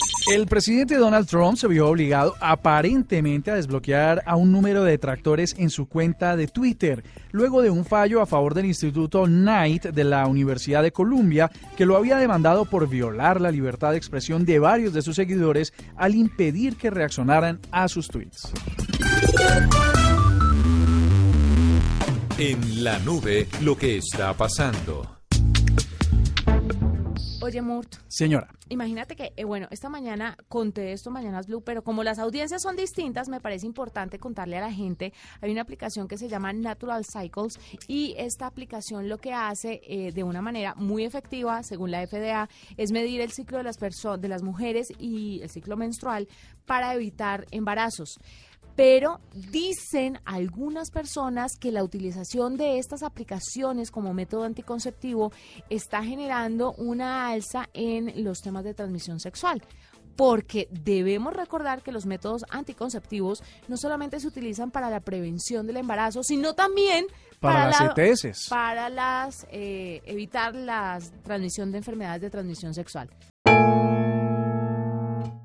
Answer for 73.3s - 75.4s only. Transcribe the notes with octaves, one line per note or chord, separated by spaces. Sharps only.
A#2 A3 A4 G#5 D7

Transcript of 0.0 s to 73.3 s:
El presidente Donald Trump se vio obligado aparentemente a desbloquear a un número de detractores en su cuenta de Twitter, luego de un fallo a favor del Instituto Knight de la Universidad de Columbia, que lo había demandado por violar la libertad de expresión de varios de sus seguidores al impedir que reaccionaran a sus tweets. En la nube, lo que está pasando. Oye, Murt. Señora. Imagínate que, eh, bueno, esta mañana conté esto, Mañanas Blue, pero como las audiencias son distintas, me parece importante contarle a la gente. Hay una aplicación que se llama Natural Cycles y esta aplicación lo que hace eh, de una manera muy efectiva, según la FDA, es medir el ciclo de las, de las mujeres y el ciclo menstrual para evitar embarazos pero dicen algunas personas que la utilización de estas aplicaciones como método anticonceptivo está generando una alza en los temas de transmisión sexual porque debemos recordar que los métodos anticonceptivos no solamente se utilizan para la prevención del embarazo, sino también para, las ETS. Para las, eh, evitar la transmisión de enfermedades de transmisión sexual.